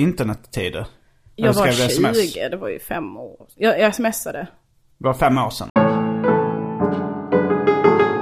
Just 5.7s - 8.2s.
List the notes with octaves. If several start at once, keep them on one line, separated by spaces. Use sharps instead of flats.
A2 E3 A3 C#5
B4
A2 E3 A3 A4
F#2 D3 G#3
F#2 D3 G#3 B4
G#4
G#4
A2 F#3 A3 G#4
G#4